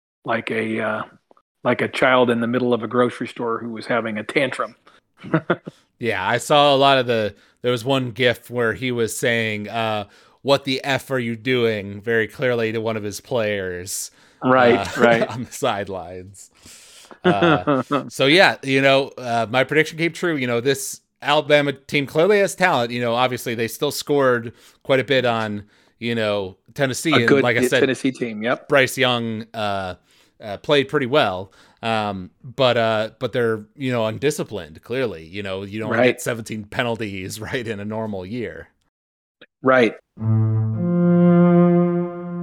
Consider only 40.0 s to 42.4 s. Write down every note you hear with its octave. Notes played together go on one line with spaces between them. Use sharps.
A2
F3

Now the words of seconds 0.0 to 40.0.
like a uh, like a child in the middle of a grocery store who was having a tantrum. yeah, I saw a lot of the. There was one GIF where he was saying, uh, "What the f are you doing?" very clearly to one of his players. Right, uh, right on the sidelines. Uh, so yeah, you know, uh, my prediction came true. You know, this Alabama team clearly has talent. You know, obviously they still scored quite a bit on you know Tennessee. A good, and like I said, Tennessee team. Yep. Bryce Young uh, uh, played pretty well, um, but uh, but they're you know undisciplined. Clearly, you know you don't right. get 17 penalties right in a normal year. Right.